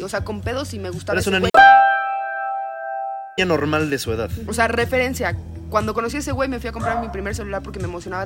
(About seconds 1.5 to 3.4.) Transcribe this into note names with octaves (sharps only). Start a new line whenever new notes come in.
E5 G5